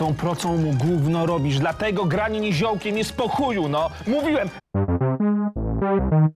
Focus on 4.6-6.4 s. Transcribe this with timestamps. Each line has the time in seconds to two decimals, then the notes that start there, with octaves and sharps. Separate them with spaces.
4.74 G2
4.88 F2
5.01 C3
5.20 G#3
5.56 A1
5.81 G3
5.99 C2
6.11 D#3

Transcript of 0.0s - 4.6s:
tą procą mu gówno robisz, dlatego granie niziołkiem jest po chuju, no. Mówiłem,